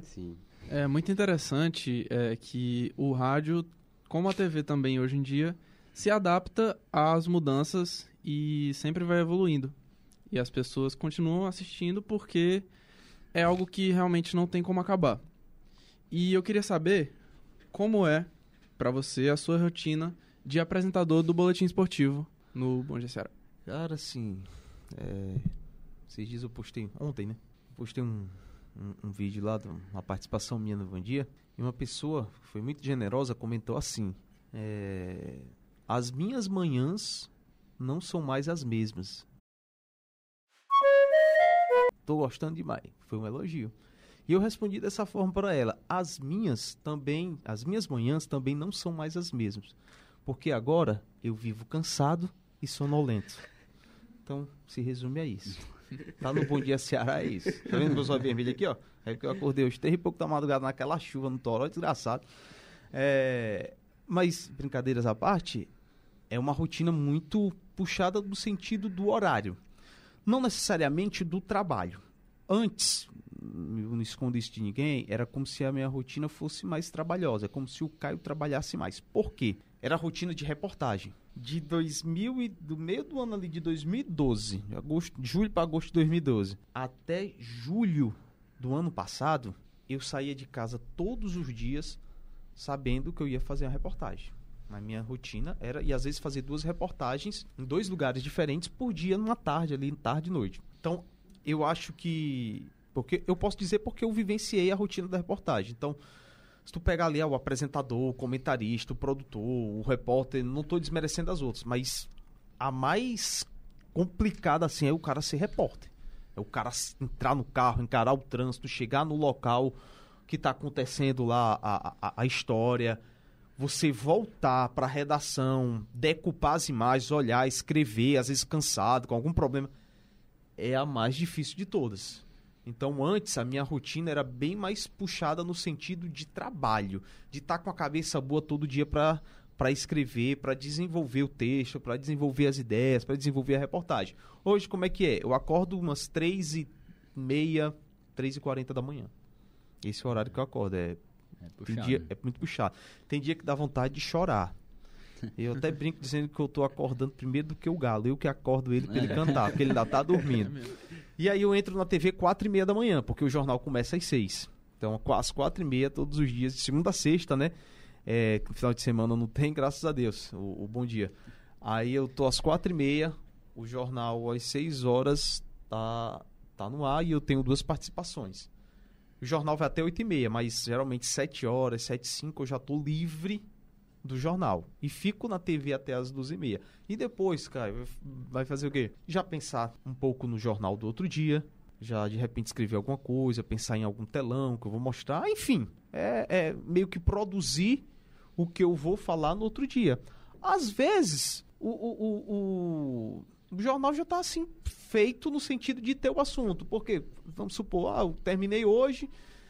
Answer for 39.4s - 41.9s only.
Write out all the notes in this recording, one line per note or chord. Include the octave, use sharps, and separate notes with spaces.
C#6
C#5
D#5
F5
B4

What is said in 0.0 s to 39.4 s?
Sim. É muito interessante é, que o rádio, como a TV também hoje em dia, se adapta às mudanças e sempre vai evoluindo. E as pessoas continuam assistindo porque é algo que realmente não tem como acabar. E eu queria saber como é pra você a sua rotina de apresentador do boletim esportivo no Bom Dia Ceará. Cara, assim. É... Esses dias eu postei. Ontem, né? Postei um, um, um vídeo lá, uma participação minha no Bom Dia. E uma pessoa que foi muito generosa comentou assim: é, As minhas manhãs não são mais as mesmas.